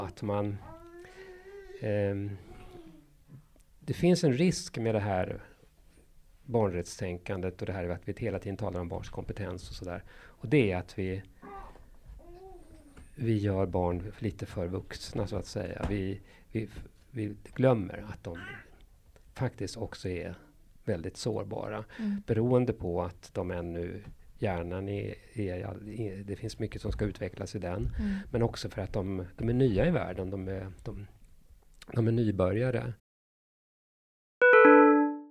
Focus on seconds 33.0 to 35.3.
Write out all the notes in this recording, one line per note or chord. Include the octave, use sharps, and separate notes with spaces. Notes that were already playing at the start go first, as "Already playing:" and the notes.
B4
A4
D4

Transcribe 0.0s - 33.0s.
Att man eh, det finns en risk med det här barnrättstänkandet och det här att vi hela tiden talar om barns kompetens och sådär. Och det är att vi, vi gör barn lite för vuxna så att säga. Vi, vi, vi glömmer att de faktiskt också är väldigt sårbara. Mm. Beroende på att de ännu hjärnan är, är, det finns mycket som ska utvecklas i den. Mm. Men också för att de, de är nya i världen. De är, de, de är nybörjare.